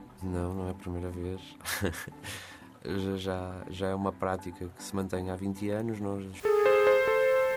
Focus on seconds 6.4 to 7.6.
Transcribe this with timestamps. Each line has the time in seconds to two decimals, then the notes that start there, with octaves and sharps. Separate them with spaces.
6.44 G#4 A4
6.66 C5
6.87 C5
7.08 A4